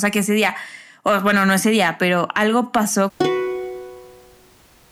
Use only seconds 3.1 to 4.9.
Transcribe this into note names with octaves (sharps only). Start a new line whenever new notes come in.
F#4 B4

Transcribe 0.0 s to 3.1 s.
sea, que ese día, o bueno, no ese día, pero algo pasó,